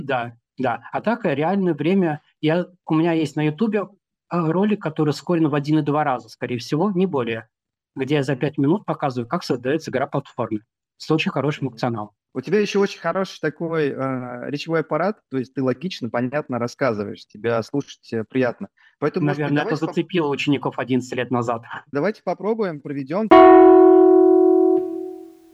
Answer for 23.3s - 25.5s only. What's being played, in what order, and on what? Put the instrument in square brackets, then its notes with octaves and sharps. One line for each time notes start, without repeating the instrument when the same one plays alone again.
[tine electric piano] E4 F#4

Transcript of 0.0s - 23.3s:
сейчас... да. Да. А так реальное время... Я, у меня есть на Ютубе а, ролик, который ускорен в один и два раза, скорее всего, не более, где я за пять минут показываю, как создается игра платформы с очень хорошим функционалом. У тебя еще очень хороший такой э, речевой аппарат, то есть ты логично, понятно рассказываешь, тебя слушать э, приятно. Поэтому, Наверное, быть, это зацепило поп... учеников 11 лет назад. Давайте попробуем, проведем,